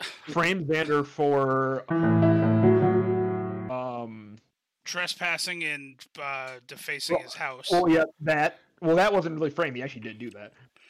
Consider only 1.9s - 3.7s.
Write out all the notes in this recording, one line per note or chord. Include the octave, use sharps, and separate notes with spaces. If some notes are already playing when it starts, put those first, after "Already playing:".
Already playing: E3
A2
E4
A2
F#3
F#3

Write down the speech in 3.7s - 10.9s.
um trespassing and uh, defacing Well, his house. Oh yeah that well that wasn't really framed he actually did do that